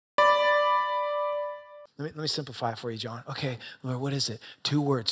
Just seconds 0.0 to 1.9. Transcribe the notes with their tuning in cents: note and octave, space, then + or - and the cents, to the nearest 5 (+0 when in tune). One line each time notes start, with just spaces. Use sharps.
D5 +0 B5 +0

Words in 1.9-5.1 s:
Let me, let me simplify it for you, John. Okay, Lord, what is it? Two words.